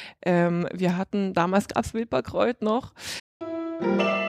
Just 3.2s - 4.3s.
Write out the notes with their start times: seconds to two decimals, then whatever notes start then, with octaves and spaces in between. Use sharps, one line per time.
3.41 E4
3.80 F3 G3 A#4
3.99 D5 E5 C7 E7 F#7